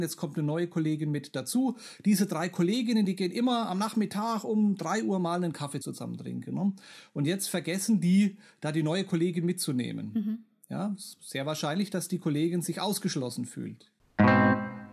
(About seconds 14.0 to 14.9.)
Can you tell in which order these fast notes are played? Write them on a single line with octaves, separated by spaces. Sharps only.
G#2 B2 C4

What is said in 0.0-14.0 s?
Jetzt kommt eine neue Kollegin mit dazu. Diese drei Kolleginnen, die gehen immer am Nachmittag um drei Uhr mal einen Kaffee zusammen trinken. Ne? Und jetzt vergessen die, da die neue Kollegin mitzunehmen. Mhm. Ja, sehr wahrscheinlich, dass die Kollegin sich ausgeschlossen fühlt.